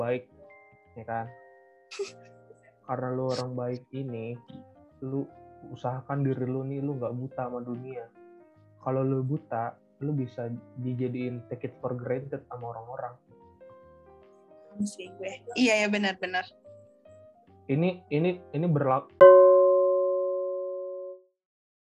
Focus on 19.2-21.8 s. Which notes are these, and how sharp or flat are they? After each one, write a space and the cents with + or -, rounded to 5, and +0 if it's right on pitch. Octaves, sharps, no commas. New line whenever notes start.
F#4 +0 C#5 +0 C6 +0